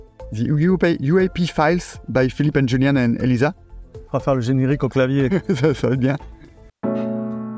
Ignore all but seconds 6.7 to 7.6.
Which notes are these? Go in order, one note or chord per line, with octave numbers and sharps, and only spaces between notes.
B2 A3 C#4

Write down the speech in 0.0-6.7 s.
The UAP Files by Philippe and Julian and Elisa. On va faire le générique au clavier. ça, ça va être bien.